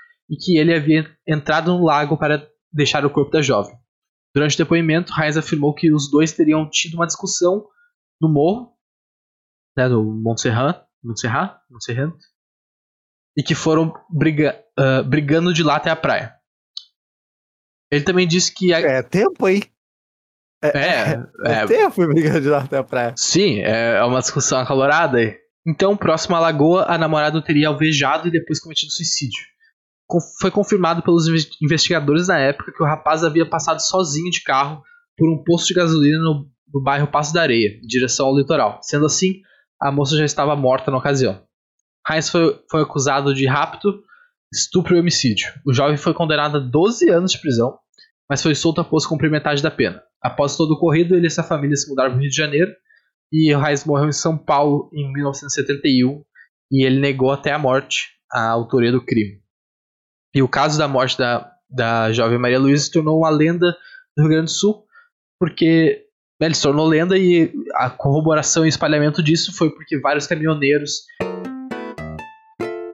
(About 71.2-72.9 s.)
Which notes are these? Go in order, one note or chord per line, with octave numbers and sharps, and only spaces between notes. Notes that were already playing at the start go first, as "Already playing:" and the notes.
F#3 F4 A4 A#4 C#5 D#5
C4
A3 B3 E4 F#4 B4
D#2 E5
A5
F4 A4 E5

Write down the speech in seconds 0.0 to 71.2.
e que ele havia entrado no lago para deixar o corpo da jovem. Durante o depoimento, Heinz afirmou que os dois teriam tido uma discussão no morro, né, no Montserrat, Montserrat, Montserrat, e que foram briga, uh, brigando de lá até a praia. Ele também disse que. A... É tempo, hein? É, é, é, é tempo brigando de lá até a praia. Sim, é uma discussão acalorada aí. Então, próximo à lagoa, a namorada teria alvejado e depois cometido suicídio. Foi confirmado pelos investigadores na época que o rapaz havia passado sozinho de carro por um posto de gasolina no, no bairro Passo da Areia, em direção ao litoral. Sendo assim, a moça já estava morta na ocasião. Heinz foi, foi acusado de rapto, estupro e homicídio. O jovem foi condenado a 12 anos de prisão, mas foi solto após cumprir metade da pena. Após todo o ocorrido, ele e sua família se mudaram para o Rio de Janeiro e Reis morreu em São Paulo em 1971 e ele negou até a morte a autoria do crime. E o caso da morte da, da jovem Maria Luísa se tornou uma lenda do Rio Grande do Sul, porque né, ele se tornou lenda e a corroboração e espalhamento disso foi porque vários caminhoneiros